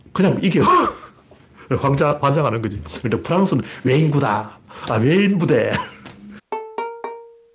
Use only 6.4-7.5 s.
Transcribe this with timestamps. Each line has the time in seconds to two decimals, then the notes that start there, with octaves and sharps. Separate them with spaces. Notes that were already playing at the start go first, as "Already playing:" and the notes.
6.52 A4
6.78 A#4
7.04 A#4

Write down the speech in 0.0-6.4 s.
그냥 이겨. 황자, 환장하는 거지. 근데 프랑스는 외인구다. 아, 외인 부대.